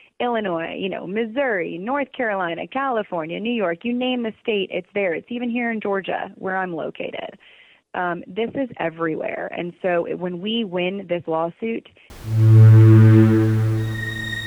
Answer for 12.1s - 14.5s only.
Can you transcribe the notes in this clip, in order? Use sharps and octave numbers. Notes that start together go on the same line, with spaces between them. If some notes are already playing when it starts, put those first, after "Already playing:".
A2
A#6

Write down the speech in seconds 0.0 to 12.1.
Illinois, you know, Missouri, North Carolina, California, New York, you name the state, it's there. It's even here in Georgia where I'm located. Um, this is everywhere. And so when we win this lawsuit,